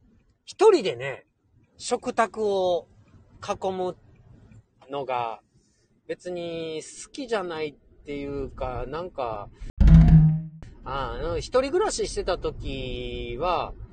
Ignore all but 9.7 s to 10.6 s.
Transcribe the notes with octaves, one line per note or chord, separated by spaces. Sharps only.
F#3
E3
B3
A#3
D#3